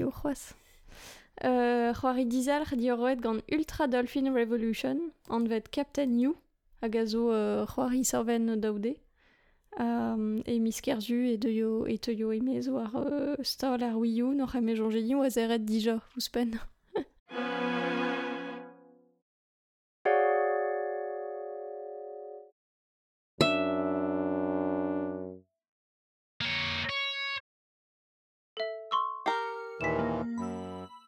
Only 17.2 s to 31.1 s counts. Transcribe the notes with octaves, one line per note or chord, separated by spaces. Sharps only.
F3 B3 C#4 F4 B4 G#5
F#4 G#4 C#5 D5 F5 F#5
F#2 D4 E5
A#3 C#5
C#5
A4 E5
C6 C#6 E6
G4 A#4 F6 C7 C#7
D#2 A#2 E3 B6 E7
A#3
F#2 B5 E6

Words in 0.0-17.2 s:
U c'hoaz. C'hoari dizal di ur roet gant Ultra Dolphin Revolution, an vet Captain You, hag a zo euh, c'hoari sorven daoude. Um, e miskerzu e deuio e teuio emez war euh, stol ar Wii U, noc'h eme jonjeni oa zeret dija, ouzpen.